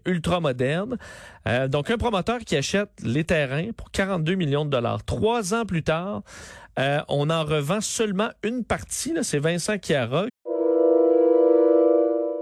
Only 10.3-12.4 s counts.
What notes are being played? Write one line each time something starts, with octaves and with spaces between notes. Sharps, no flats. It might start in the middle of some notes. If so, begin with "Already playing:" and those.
E4 F4 A#4 B4 D5